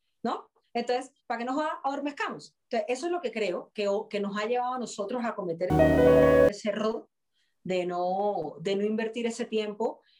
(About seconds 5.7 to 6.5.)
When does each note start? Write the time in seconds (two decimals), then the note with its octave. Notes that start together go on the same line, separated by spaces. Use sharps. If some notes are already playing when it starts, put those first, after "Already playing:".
Already playing: D#2 D#3 F#3 C#4 F#5
5.79 D#5
5.98 B4
6.07 C#5
6.16 D#5
6.22 C#5
6.25 B4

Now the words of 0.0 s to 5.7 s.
¿no? Entonces, ¿para qué nos adormezcamos? Entonces, eso es lo que creo que, que nos ha llevado a nosotros a cometer